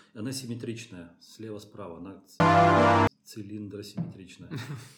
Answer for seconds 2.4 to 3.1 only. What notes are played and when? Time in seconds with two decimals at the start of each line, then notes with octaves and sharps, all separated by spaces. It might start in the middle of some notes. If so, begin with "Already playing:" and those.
Already playing: G2 E3 D4 F4
2.75 A#3 D4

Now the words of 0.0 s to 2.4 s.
она симметричная, слева-справа, она